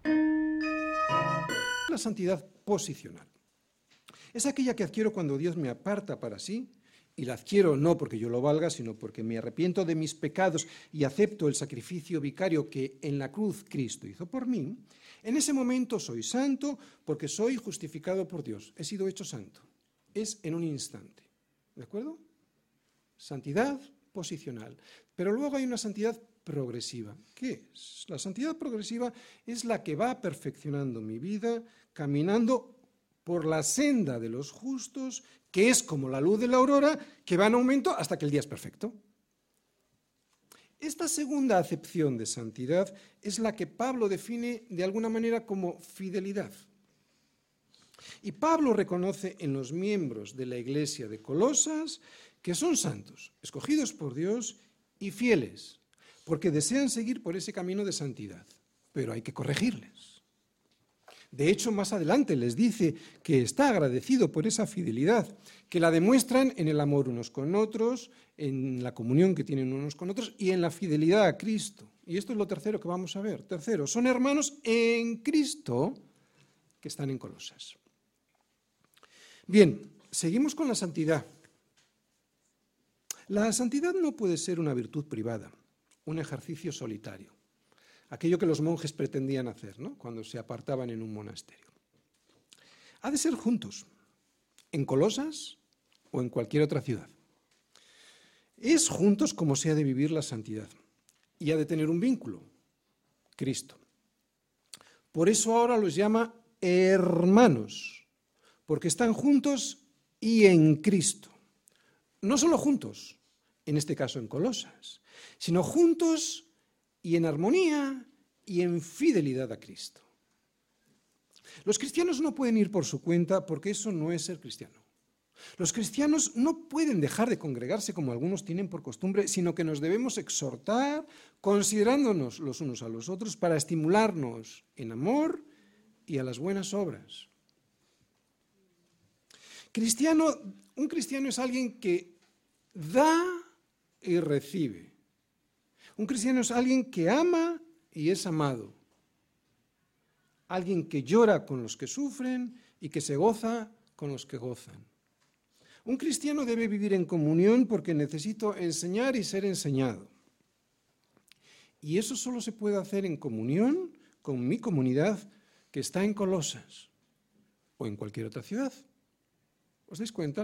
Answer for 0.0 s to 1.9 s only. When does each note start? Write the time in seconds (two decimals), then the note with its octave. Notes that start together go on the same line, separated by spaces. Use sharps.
0.05 D#4 A6
0.61 D#5 A6 D#7
1.09 C#2 E3 B5
1.49 B4 F#6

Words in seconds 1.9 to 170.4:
la santidad posicional? Es aquella que adquiero cuando Dios me aparta para sí y la adquiero no porque yo lo valga, sino porque me arrepiento de mis pecados y acepto el sacrificio vicario que en la cruz Cristo hizo por mí, en ese momento soy santo porque soy justificado por Dios. He sido hecho santo. Es en un instante. ¿De acuerdo? Santidad posicional. Pero luego hay una santidad progresiva. ¿Qué es? La santidad progresiva es la que va perfeccionando mi vida, caminando por la senda de los justos, que es como la luz de la aurora, que va en aumento hasta que el día es perfecto. Esta segunda acepción de santidad es la que Pablo define de alguna manera como fidelidad. Y Pablo reconoce en los miembros de la iglesia de Colosas que son santos, escogidos por Dios y fieles, porque desean seguir por ese camino de santidad, pero hay que corregirles. De hecho, más adelante les dice que está agradecido por esa fidelidad, que la demuestran en el amor unos con otros, en la comunión que tienen unos con otros y en la fidelidad a Cristo. Y esto es lo tercero que vamos a ver. Tercero, son hermanos en Cristo que están en Colosas. Bien, seguimos con la santidad. La santidad no puede ser una virtud privada, un ejercicio solitario aquello que los monjes pretendían hacer ¿no? cuando se apartaban en un monasterio. Ha de ser juntos, en Colosas o en cualquier otra ciudad. Es juntos como se ha de vivir la santidad y ha de tener un vínculo, Cristo. Por eso ahora los llama hermanos, porque están juntos y en Cristo. No solo juntos, en este caso en Colosas, sino juntos y en armonía y en fidelidad a Cristo. Los cristianos no pueden ir por su cuenta porque eso no es ser cristiano. Los cristianos no pueden dejar de congregarse como algunos tienen por costumbre, sino que nos debemos exhortar considerándonos los unos a los otros para estimularnos en amor y a las buenas obras. Cristiano, un cristiano es alguien que da y recibe. Un cristiano es alguien que ama y es amado. Alguien que llora con los que sufren y que se goza con los que gozan. Un cristiano debe vivir en comunión porque necesito enseñar y ser enseñado. Y eso solo se puede hacer en comunión con mi comunidad que está en Colosas o en cualquier otra ciudad. ¿Os dais cuenta